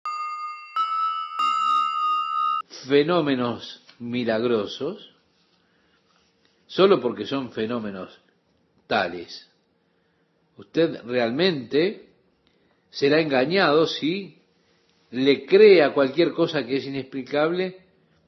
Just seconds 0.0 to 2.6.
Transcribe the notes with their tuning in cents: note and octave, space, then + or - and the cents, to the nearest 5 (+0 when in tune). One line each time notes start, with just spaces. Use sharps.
D#6 -30
E6 -15
D#6 -10